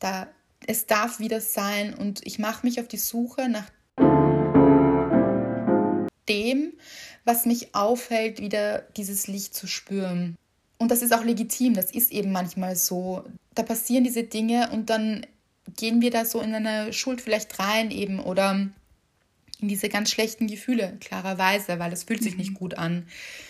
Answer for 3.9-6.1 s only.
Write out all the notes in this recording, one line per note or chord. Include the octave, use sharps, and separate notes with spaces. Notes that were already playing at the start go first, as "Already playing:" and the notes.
D#2 D3 F3 A3 C4
D2 C#3 F3 A3 C4
A#2 G3 C4 E4
G#2 F3 G#3 C4 F4